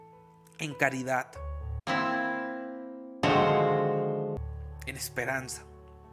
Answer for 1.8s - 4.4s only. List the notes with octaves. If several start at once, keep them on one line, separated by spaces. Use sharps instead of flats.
A#3 C4 E4
D3 D#3 F3 G#3 F#4 C5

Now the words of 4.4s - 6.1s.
en esperanza,